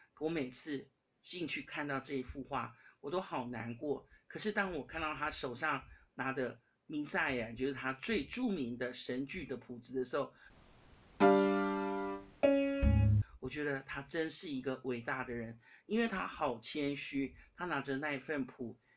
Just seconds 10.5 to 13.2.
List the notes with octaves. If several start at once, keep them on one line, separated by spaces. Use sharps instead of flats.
G3 D4 F5
C#4
D2 G#2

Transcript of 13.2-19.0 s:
我觉得他真是一个伟大的人，因为他好谦虚，他拿着那一份谱，